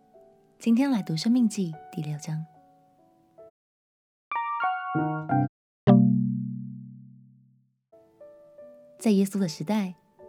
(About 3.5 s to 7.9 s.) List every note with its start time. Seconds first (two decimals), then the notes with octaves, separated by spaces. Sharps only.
4.32 A#5 D6
4.60 F#5 C#6 F6
4.95 D#3 D#4
5.29 G2 C3 F5 G5
5.87 C3 G3 A#3